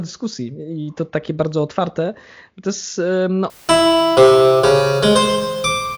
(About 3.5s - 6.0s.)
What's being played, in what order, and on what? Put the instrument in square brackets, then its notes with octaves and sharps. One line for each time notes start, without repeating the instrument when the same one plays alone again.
[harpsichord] E4
C3
C#3
G#3
C5
D6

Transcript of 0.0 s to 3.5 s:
dyskusji i to takie bardzo otwarte. To jest no,